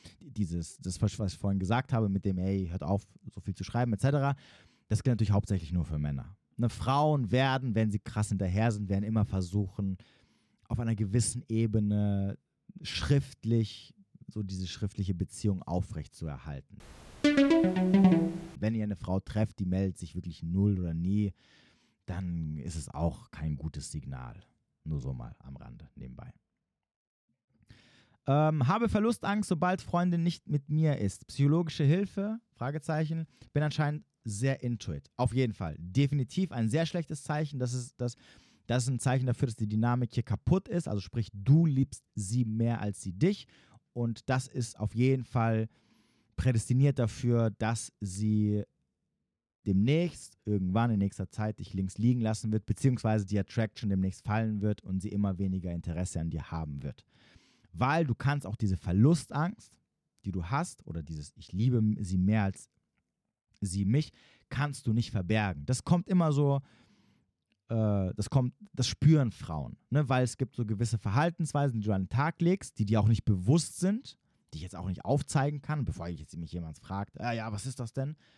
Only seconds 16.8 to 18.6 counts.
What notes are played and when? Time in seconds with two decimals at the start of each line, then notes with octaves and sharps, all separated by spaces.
17.24 D4
17.37 C#4
17.50 E4
17.64 F#3
17.76 F#3
17.94 G3
18.04 F#3
18.12 E3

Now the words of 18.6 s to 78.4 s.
Wenn ihr eine Frau trefft, die meldet sich wirklich null oder nie, dann ist es auch kein gutes Signal. Nur so mal am Rande nebenbei. Ähm, habe Verlustangst, sobald Freundin nicht mit mir ist. Psychologische Hilfe? Fragezeichen. Bin anscheinend sehr into it. Auf jeden Fall. Definitiv ein sehr schlechtes Zeichen. Das ist, das, das ist ein Zeichen dafür, dass die Dynamik hier kaputt ist. Also sprich, du liebst sie mehr als sie dich. Und das ist auf jeden Fall prädestiniert dafür, dass sie demnächst, irgendwann in nächster Zeit, dich links liegen lassen wird, beziehungsweise die Attraction demnächst fallen wird und sie immer weniger Interesse an dir haben wird. Weil du kannst auch diese Verlustangst, die du hast, oder dieses Ich liebe sie mehr als sie mich, kannst du nicht verbergen. Das kommt immer so, äh, das kommt, das spüren Frauen, ne? weil es gibt so gewisse Verhaltensweisen, die du an den Tag legst, die dir auch nicht bewusst sind, die ich jetzt auch nicht aufzeigen kann, bevor ich jetzt mich jemand fragt, äh, ja, was ist das denn?